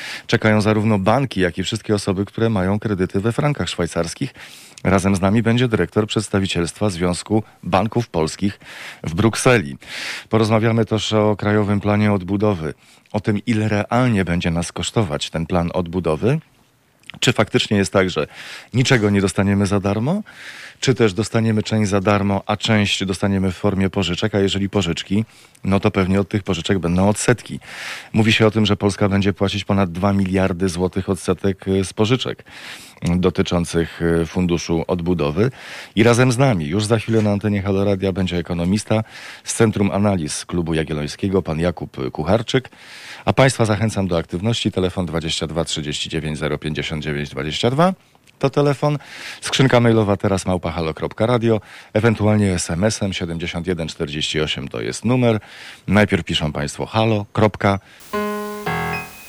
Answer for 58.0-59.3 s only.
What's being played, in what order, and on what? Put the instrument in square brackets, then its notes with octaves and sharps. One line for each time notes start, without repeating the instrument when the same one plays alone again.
[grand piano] G#3
E1
D#7